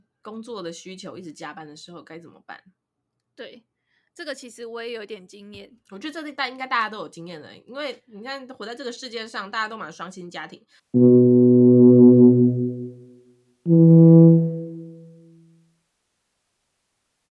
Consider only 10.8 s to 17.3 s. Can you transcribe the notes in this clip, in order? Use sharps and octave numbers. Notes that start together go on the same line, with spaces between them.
B2
E3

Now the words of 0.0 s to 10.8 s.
工作的需求一直加班的时候，该怎么办？对。这个其实我也有点经验，我觉得这一代应该大家都有经验的，因为你看活在这个世界上，大家都蛮双薪家庭，